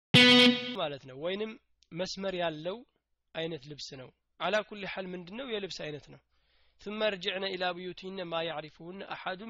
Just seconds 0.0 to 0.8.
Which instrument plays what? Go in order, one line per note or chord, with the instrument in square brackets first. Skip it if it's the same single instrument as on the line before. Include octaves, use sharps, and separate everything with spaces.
[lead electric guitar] B3